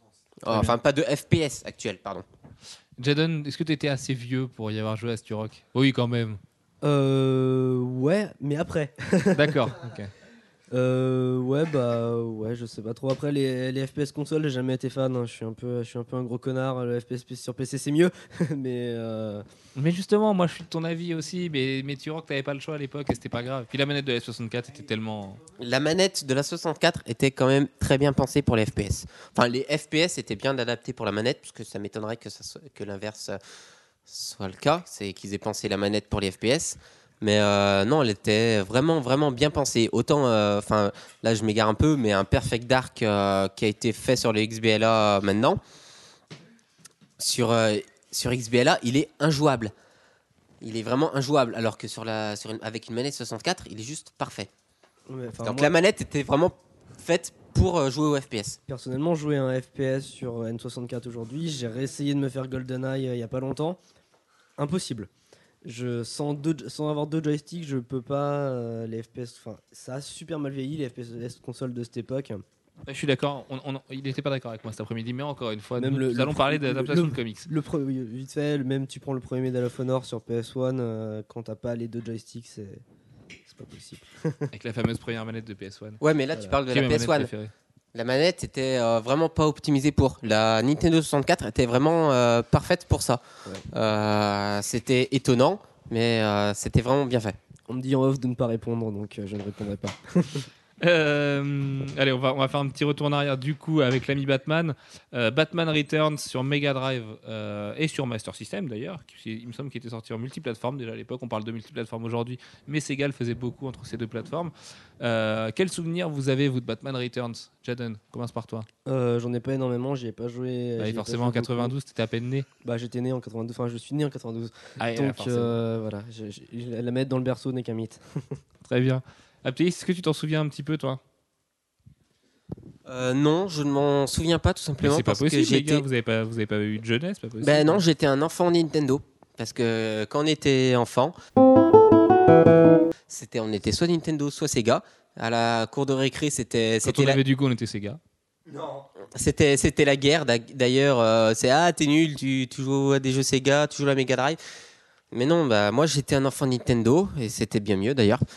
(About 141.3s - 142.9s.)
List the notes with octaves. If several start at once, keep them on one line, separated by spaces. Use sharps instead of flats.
C4
E4
A4
E4
F#4
E3
E3
D#4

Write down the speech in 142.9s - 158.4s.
c'était on était soit Nintendo, soit Sega. À la cour de récré, c'était Quand c'était on la, avait du goût, on était Sega. C'était, c'était la guerre. D'ailleurs, euh, c'est ah, t'es nul, tu, tu joues à des jeux Sega, tu joues à la Mega Drive. Mais non, bah, moi j'étais un enfant Nintendo et c'était bien mieux d'ailleurs.